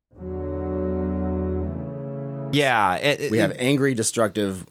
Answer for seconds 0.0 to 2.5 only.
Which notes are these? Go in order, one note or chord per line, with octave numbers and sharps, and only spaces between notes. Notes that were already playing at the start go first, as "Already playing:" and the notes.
E2 D3 F#3
C#3 E3 A3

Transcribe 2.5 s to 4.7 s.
yeah. it- We it- have angry, destructive,